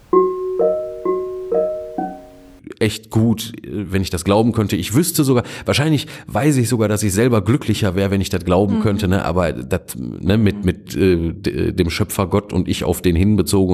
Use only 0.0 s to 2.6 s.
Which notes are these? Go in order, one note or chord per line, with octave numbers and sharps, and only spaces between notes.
F#4
A#4 D#5
F#4
A#4 D#5
C#4